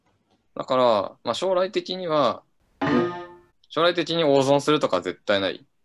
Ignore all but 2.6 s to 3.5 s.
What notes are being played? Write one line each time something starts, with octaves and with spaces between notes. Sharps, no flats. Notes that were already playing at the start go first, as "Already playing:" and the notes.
F#2
D3
B2
F3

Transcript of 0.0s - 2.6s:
だから、まあ将来的には、